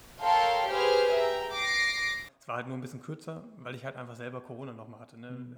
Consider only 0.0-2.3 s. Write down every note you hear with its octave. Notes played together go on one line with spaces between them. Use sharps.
A4 A#4 C#5 F5 G5 C6
G4 G#4 B4 C5 F6
E5 G5 A#5
D6 A#6 C7 D7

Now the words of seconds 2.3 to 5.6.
Es war halt nur ein bisschen kürzer, weil ich halt einfach selber Corona nochmal hatte. Ne? Mhm.